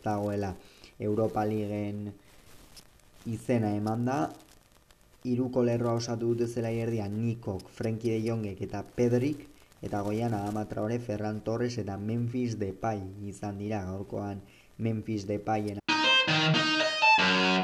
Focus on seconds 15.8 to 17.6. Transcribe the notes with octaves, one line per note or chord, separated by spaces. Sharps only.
D#4
C5
D#3
D#4
D#5
A5
F#2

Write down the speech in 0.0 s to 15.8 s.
dagoela Europa Ligen izena eman da, iruko lerroa osatu dute zela erdian Nikok, Frenkie de Jongek eta Pedrik, eta goian Adama Traore, Ferran Torres eta Memphis Depay izan dira. Gaurkoan Memphis Depayen